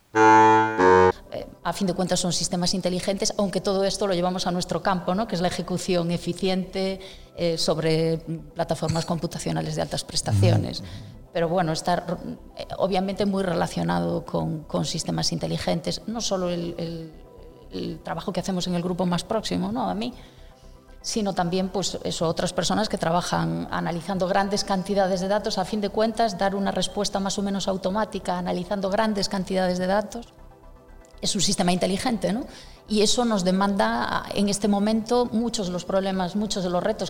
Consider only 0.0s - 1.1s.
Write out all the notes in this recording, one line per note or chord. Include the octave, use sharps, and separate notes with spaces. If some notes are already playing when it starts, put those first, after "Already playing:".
A2
F#2